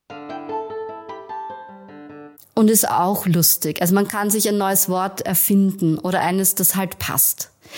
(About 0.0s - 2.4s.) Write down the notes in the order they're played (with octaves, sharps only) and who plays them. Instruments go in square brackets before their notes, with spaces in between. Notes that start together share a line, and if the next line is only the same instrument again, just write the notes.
[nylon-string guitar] D3 [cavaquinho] F5
[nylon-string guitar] E4 [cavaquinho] G5
[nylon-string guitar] A4 [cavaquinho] A5
[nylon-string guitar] A4
E4
[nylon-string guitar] G4 [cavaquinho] B5
[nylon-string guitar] G4 [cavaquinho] A5
[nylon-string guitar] C5
G3
D3
D3